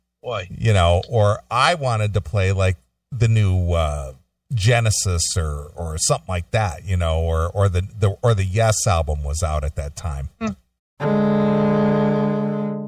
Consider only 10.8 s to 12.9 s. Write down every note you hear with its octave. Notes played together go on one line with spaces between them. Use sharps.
D3 G#3